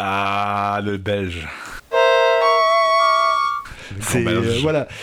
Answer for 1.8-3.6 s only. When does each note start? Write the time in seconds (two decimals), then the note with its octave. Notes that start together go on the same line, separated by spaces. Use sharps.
1.93 A#4 C5 E5 A#5
2.43 C#6
2.99 D6 F6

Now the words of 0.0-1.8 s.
Ah, le belge.